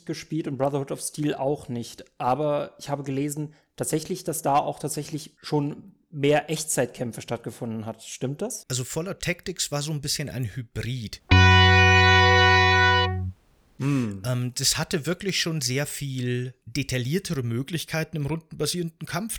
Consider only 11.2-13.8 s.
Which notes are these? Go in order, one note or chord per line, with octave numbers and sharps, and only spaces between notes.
F#2 F#4 B4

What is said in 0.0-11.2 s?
gespielt und Brotherhood of Steel auch nicht. Aber ich habe gelesen, tatsächlich, dass da auch tatsächlich schon mehr Echtzeitkämpfe stattgefunden hat. Stimmt das? Also Fallout Tactics war so ein bisschen ein Hybrid.